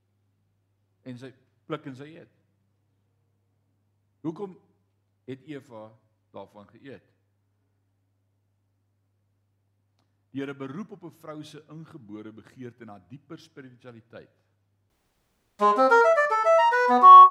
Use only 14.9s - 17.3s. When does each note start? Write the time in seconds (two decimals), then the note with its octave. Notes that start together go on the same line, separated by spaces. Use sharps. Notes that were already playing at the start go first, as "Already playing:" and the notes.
15.60 G#3
15.77 C4
15.90 A#4
16.04 E5
16.16 D5
16.31 A4
16.45 E5
16.58 A#5
16.72 B4
16.89 B3
17.02 F#4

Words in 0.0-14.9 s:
En sy pluk en sy eet. Hoekom het Eva daarvan geëet? Deur 'n beroep op 'n vrou se ingebore begeerte na dieper spiritualiteit